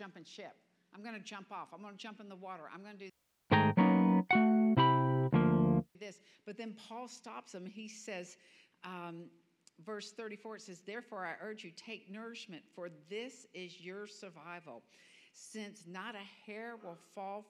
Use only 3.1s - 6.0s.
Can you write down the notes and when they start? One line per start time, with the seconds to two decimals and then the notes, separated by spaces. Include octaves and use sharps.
3.52 G#2 D#3 A3 G#4 G5 A#5
3.77 F#3 A#3 B3 C#4 D#4
4.31 A3 F#4 F#5
4.77 C3 E4 G4 B5
5.33 D2 F3 A#3